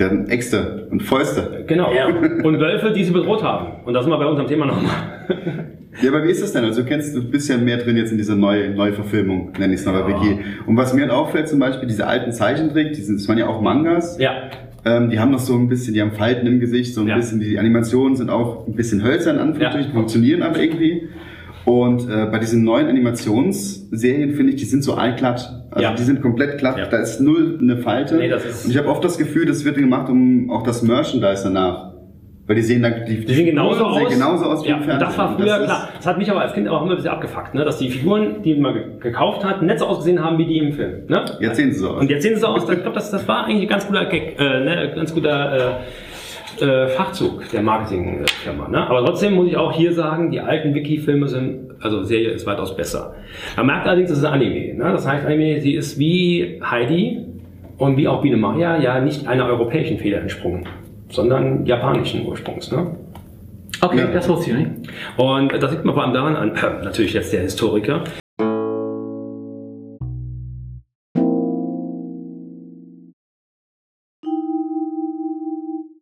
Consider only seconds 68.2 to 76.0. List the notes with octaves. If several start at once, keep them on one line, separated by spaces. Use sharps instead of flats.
A2 C#4
B1
F3 A#3 C4 D#4 E4
D#4 E4 G5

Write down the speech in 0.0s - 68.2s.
Die hatten Äxte und Fäuste. Genau. Und Wölfe, die sie bedroht haben. Und da sind wir bei unserem Thema nochmal. Ja, aber wie ist das denn? Also du kennst, du bist ja mehr drin jetzt in dieser neue Neuverfilmung, nenne ich es mal bei Wiki. Und was mir halt auffällt, zum Beispiel diese alten Zeichentrick, die sind, das waren ja auch Mangas. Ja. Ähm, die haben noch so ein bisschen, die haben Falten im Gesicht, so ein Ja. bisschen, die Animationen sind auch ein bisschen hölzern, in Anführungsstrichen, Ja. funktionieren aber irgendwie. Und äh, bei diesen neuen Animationsserien finde ich, die sind so allglatt. Also Ja. die sind komplett glatt, Ja. da ist null eine Falte. Nee, das ist- Und ich habe oft das Gefühl, das wird gemacht, um auch das Merchandise danach. Weil die sehen dann, die, Die sehen genauso sehen aus. genauso aus wie ja, im Fernsehen. Das war früher ist- klar. Das hat mich aber als Kind auch immer ein bisschen abgefuckt, ne? dass die Figuren, die man ge- gekauft hat, nicht so ausgesehen haben wie die im Film. Ne? Jetzt sehen sie so aus. Und jetzt sehen sie so aus. Ich glaube, das, das war eigentlich ein ganz guter Gag, äh, ne? ganz guter äh, äh, Fachzug der Marketingfirma. Ne? Aber trotzdem muss ich auch hier sagen, die alten Wiki-Filme sind, also Serie ist weitaus besser. Man merkt allerdings, es ist Anime. Ne? Das heißt, Anime, sie ist wie Heidi und wie auch Biene Maya ja nicht einer europäischen Feder entsprungen, sondern japanischen Ursprungs. Ne? Okay, Ja. das wusste ich nicht. Und das sieht man vor allem daran an, äh, natürlich jetzt der Historiker,